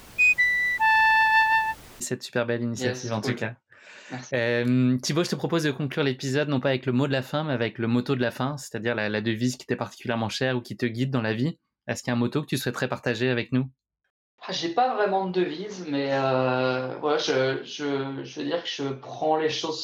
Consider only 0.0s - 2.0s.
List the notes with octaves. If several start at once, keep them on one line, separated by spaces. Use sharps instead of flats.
D#7
B6
A5